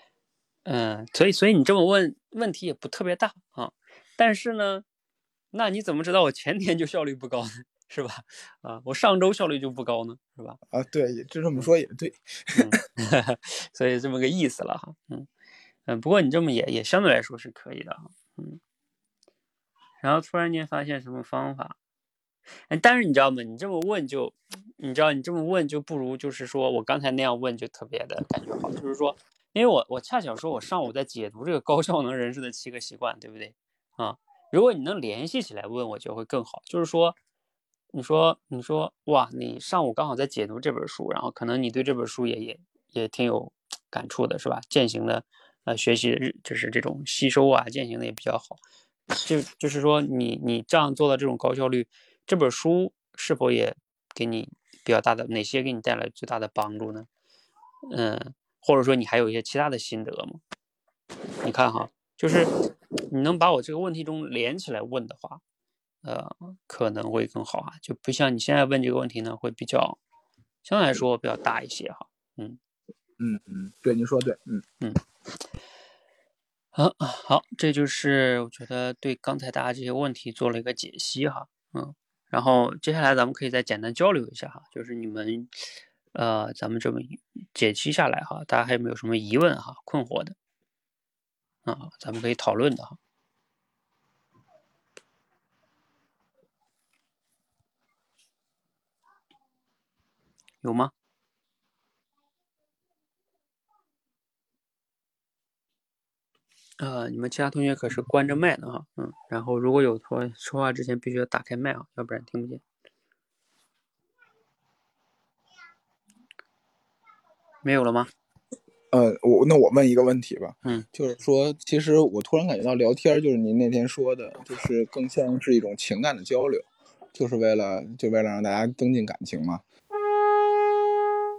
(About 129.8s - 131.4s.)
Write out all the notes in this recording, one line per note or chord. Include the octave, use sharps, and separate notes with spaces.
G#4